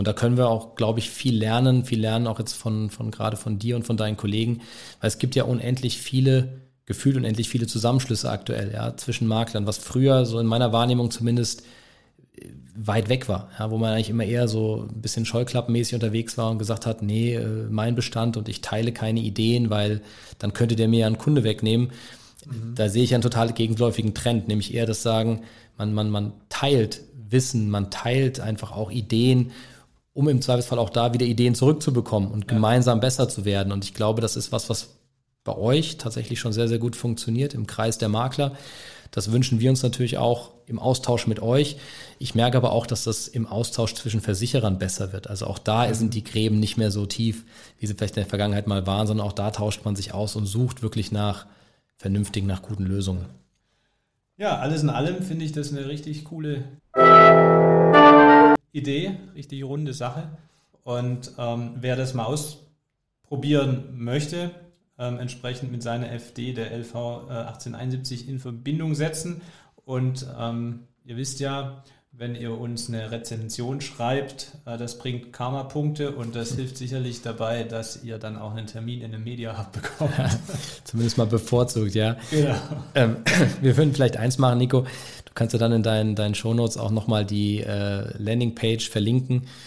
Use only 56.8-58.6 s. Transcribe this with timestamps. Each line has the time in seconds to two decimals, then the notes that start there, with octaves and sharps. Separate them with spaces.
56.96 F2 C3 E3 E5
57.92 D3 A3 D4 D5
58.05 D5
58.17 C5
58.29 A#4
58.40 A#4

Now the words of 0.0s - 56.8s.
Und da können wir auch, glaube ich, viel lernen, viel lernen auch jetzt von, von gerade von dir und von deinen Kollegen, weil es gibt ja unendlich viele, gefühlt unendlich viele Zusammenschlüsse aktuell, ja, zwischen Maklern, was früher so in meiner Wahrnehmung zumindest äh, weit weg war, ja, wo man eigentlich immer eher so ein bisschen scheuklappenmäßig unterwegs war und gesagt hat, nee, äh, mein Bestand und ich teile keine Ideen, weil dann könnte der mir ja einen Kunde wegnehmen. Mhm. Da sehe ich einen total gegenläufigen Trend, nämlich eher das Sagen, man, man, man teilt Wissen, man teilt einfach auch Ideen, um im Zweifelsfall auch da wieder Ideen zurückzubekommen und ja. gemeinsam besser zu werden. Und ich glaube, das ist was, was bei euch tatsächlich schon sehr, sehr gut funktioniert im Kreis der Makler. Das wünschen wir uns natürlich auch im Austausch mit euch. Ich merke aber auch, dass das im Austausch zwischen Versicherern besser wird. Also auch da sind die Gräben nicht mehr so tief, wie sie vielleicht in der Vergangenheit mal waren, sondern auch da tauscht man sich aus und sucht wirklich nach vernünftigen, nach guten Lösungen. Ja, alles in allem finde ich das eine richtig coole